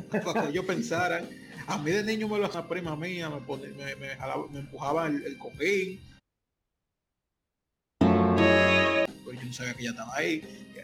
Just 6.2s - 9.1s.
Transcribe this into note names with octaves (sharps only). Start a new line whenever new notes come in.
F#2 F3 A3 F#4
E4 G#4 C#5 D#5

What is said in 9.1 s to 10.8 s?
pero yo no sabía que ella estaba ahí.